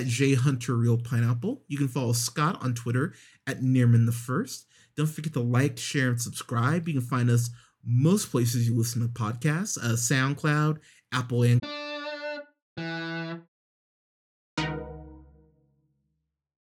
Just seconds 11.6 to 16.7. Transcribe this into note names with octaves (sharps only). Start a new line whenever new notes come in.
D4
E3
C#2 D#3 D#4 A#4 B4 F#5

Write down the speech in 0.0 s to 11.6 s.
jhunterreelpineapple. You can follow Scott on Twitter at Nearman the First. Don't forget to like, share, and subscribe. You can find us most places you listen to podcasts: uh, SoundCloud, Apple and